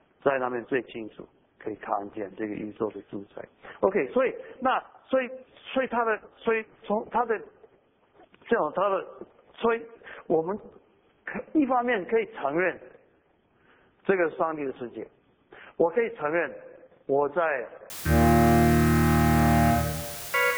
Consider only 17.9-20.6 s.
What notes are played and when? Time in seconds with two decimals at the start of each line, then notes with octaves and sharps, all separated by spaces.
18.05 D#2 A#2
20.34 B4 C#5 F6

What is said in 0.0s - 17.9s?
在那边最清楚可以看见这个宇宙的主宰。OK，所以那所以 所以他的所以从他的这种他的所以我们可一方面可以承认这个上帝的世界。我可以承认，我在